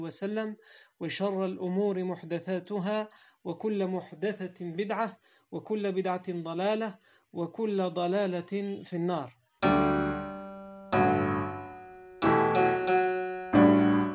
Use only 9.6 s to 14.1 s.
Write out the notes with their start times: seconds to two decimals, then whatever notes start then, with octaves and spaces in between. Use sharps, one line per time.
9.63 D2 D3 F#3 G3
10.92 A1 G2 D3 F#3
12.22 E2 B2 E3 A3 E4 G4
12.55 F#3
12.88 F#3
13.53 A1 A2 G3 D4 F#4